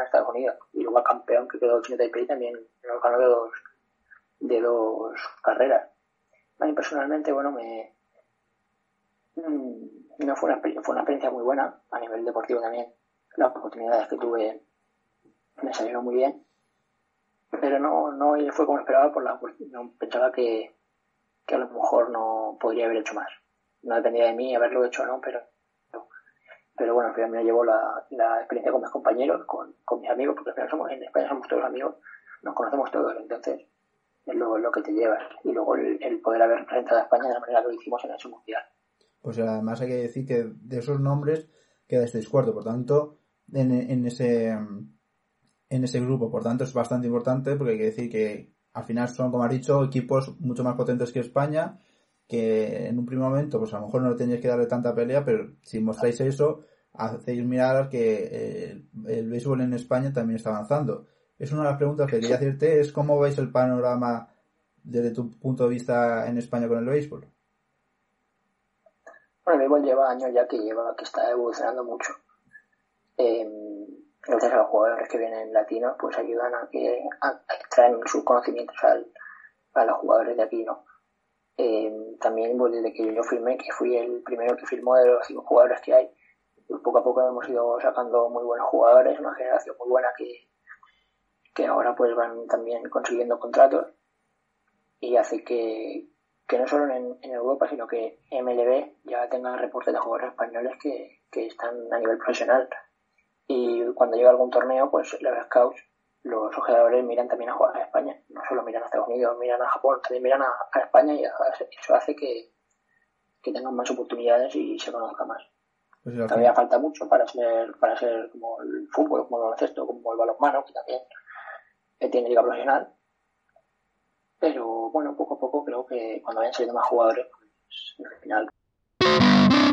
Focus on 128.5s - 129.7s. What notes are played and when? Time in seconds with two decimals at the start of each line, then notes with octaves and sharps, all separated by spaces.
129.01 F#4 C5
129.20 G3 B3
129.50 C4 D4